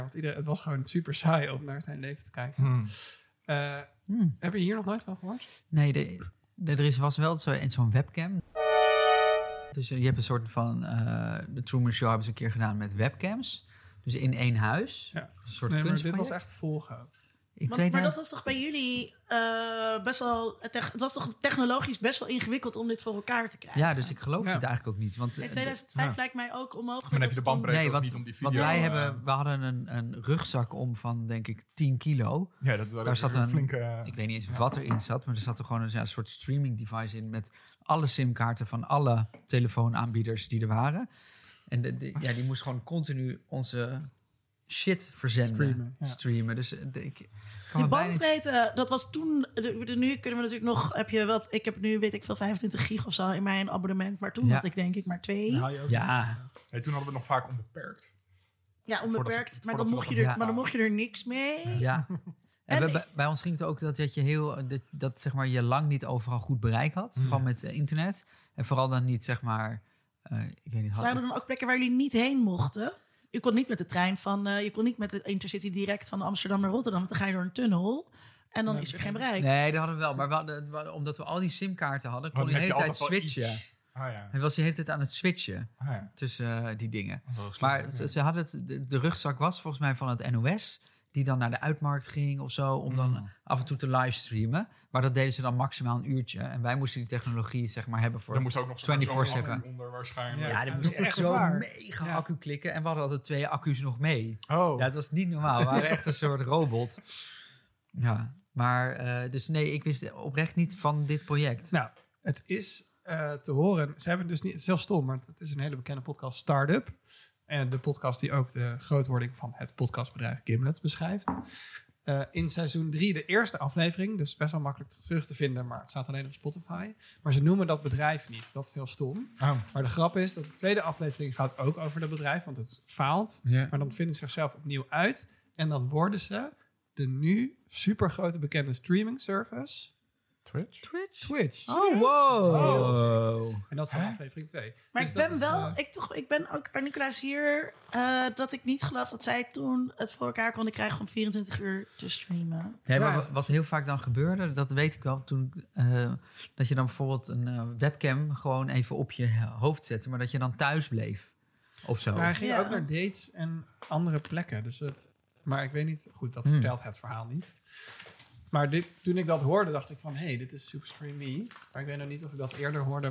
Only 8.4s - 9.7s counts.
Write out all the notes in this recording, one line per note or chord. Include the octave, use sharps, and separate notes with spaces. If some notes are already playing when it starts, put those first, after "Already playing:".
A4 D5 D#5 F#5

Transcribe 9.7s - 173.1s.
Dus je hebt een soort van... eh, de Truman Show hebben ze een keer gedaan met webcams. Dus in één huis. Ja. Een soort Nee, maar dit was echt volgehouden. In Want, maar 2000 dat was toch bij jullie eh, best wel... Het, was toch technologisch best wel ingewikkeld om dit voor elkaar te krijgen? Ja, dus ik geloof Ja. het eigenlijk ook niet. Want, In eh, 2005 Ja. lijkt mij ook onmogelijk. Maar dan heb je de bandbreedte Nee, want, niet om die video... want wij eh, hebben, we hadden een, een rugzak om van, denk ik, 10 kilo. Ja, dat, dat Daar zat een, flinke... ik weet niet eens wat erin zat, maar er zat er gewoon een, ja, een soort streaming device in met alle simkaarten van alle telefoonaanbieders die er waren. En de, de- ja, die moest gewoon continu onze shit verzenden, Streamen, ja. streamen. Dus eh, de- ik kan Die me bijna niet- bandbreedte, dat was toen... de- de- nu kunnen we natuurlijk nog... Heb je wat, ik heb nu, weet ik veel, 25 gig of zo in mijn abonnement. Maar toen Ja. had ik denk ik maar twee. Ja, Nee, toen hadden we nog vaak onbeperkt. ja, onbeperkt. ze- maar, dan mocht, je er, maar dan mocht je er niks mee. ja. En, En bij, ons ging het ook dat, dat je heel dat, dat zeg maar je lang niet overal goed bereik had, vooral met eh, internet en vooral dan niet zeg maar, eh, ik weet niet, had, Waren er dan ook plekken waar jullie niet heen mochten? Je kon niet met de trein van... eh, je kon niet met de Intercity direct van Amsterdam naar Rotterdam. Want dan ga je door een tunnel. En dan is er geen bereik. Nee, dat hadden we wel. Maar we hadden, we hadden- omdat we al die simkaarten hadden, kon Dan je de hele tijd switchen. iets. Ah ja. Hij was de hele tijd aan het switchen Ah, ja. tussen eh, die dingen. Maar ja. ze, ze hadden het, de, de rugzak was volgens mij van het NOS. Die dan naar de uitmarkt ging of zo. Om Mm. dan af en toe te livestreamen. Maar dat deden ze dan maximaal een uurtje. En wij moesten die technologie zeg maar hebben voor Er moest ook nog zo'n 24/7. zo'n accu onder waarschijnlijk. Ja, er dat moest echt waar. mega Ja. accu klikken. En we hadden altijd twee accu's nog mee. Oh, Ja, het was niet normaal. We waren echt een soort robot. Ja, maar eh, dus nee, ik wist oprecht niet van dit project. Nou, het is eh, te horen. Ze hebben dus niet, het is heel stom, maar het is een hele bekende podcast, Startup. En de podcast die ook de grootwording van het podcastbedrijf Gimlet beschrijft. Eh, in seizoen 3, de eerste aflevering, dus best wel makkelijk terug te vinden, maar het staat alleen op Spotify. Maar ze noemen dat bedrijf niet. Dat is heel stom. Oh. Maar de grap is dat de tweede aflevering gaat ook over dat bedrijf, want het faalt. Maar dan vinden ze zichzelf opnieuw uit. En dan worden ze de nu super grote bekende streaming service Twitch? Twitch? Twitch. Oh, wow. En dat is dan aflevering 2. Maar Dus ik dat ben is, wel, eh, ik, toch, ik ben ook bij Nicolaas hier, eh, dat ik niet geloof dat zij toen het voor elkaar konden krijgen om 24 uur te streamen. Ja, maar wat- wat heel vaak dan gebeurde, dat weet ik wel, toen, eh, dat je dan bijvoorbeeld een webcam gewoon even op je hoofd zette, maar dat je dan thuis bleef. Of zo. Maar hij ging Ja. ook naar dates en andere plekken. Dus het, maar ik weet niet, goed, dat Hmm. vertelt het verhaal niet. Maar dit, toen ik dat hoorde, dacht ik van, hé, hey, dit is Superstream Me. Maar ik weet nog niet of ik dat eerder hoorde.